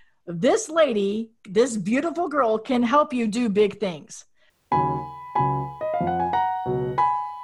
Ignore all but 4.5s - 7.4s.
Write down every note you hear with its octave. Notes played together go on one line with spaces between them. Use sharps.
D#2 C#3 F#3 G#5 B5
C#2 C#3 F#3 G#5 B5
D#5
F5
F2 F3
F#5
G#5
F#5 A#5
C#2 B2 F#3
G#5 B5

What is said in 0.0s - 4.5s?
this lady, this beautiful girl, can help you do big things.